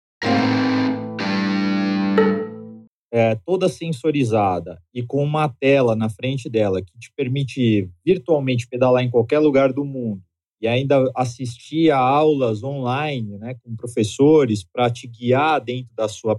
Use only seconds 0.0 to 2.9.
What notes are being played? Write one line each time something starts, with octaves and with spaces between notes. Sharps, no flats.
G#2 C3 A#3 C4 D#4 A#4
A2 E3
G3 D4 G4
A4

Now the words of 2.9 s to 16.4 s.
é, toda sensorizada e com uma tela na frente dela que te permite virtualmente pedalar em qualquer lugar do mundo e ainda assistir a aulas online né, com professores para te guiar dentro da sua